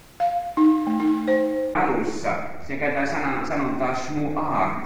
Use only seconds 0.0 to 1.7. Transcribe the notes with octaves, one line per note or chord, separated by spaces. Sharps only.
F5
D#4
A3
D#4
C5